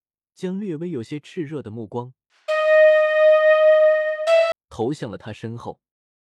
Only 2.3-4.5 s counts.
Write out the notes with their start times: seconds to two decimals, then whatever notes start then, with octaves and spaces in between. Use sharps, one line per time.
2.48 D#5
4.27 E5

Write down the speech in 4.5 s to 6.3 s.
投向了他身后。